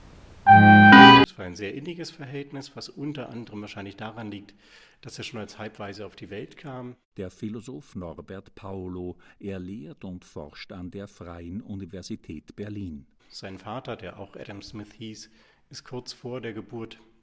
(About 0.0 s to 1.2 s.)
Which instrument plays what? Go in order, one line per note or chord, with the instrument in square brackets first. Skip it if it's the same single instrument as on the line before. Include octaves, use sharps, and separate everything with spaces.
[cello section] G#2 F3 [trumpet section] G5
[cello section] B2 G4 G#4 [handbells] C#4 [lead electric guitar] B4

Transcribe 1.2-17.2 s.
Es war ein sehr inniges Verhältnis, was unter anderem wahrscheinlich daran liegt, dass er schon als Halbweise auf die Welt kam. Der Philosoph Norbert Paulo, er lehrt und forscht an der Freien Universität Berlin. Sein Vater, der auch Adam Smith hieß, ist kurz vor der Geburt